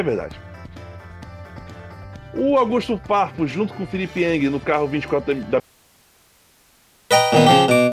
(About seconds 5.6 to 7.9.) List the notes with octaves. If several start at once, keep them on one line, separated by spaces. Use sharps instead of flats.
B4 D#5 G5 A#5
A#2 D#3 B3
C#3 F3 G4
B2 D6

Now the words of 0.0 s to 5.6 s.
verdade. O Augusto Parpo, junto com o Felipe Eng, no carro 24 da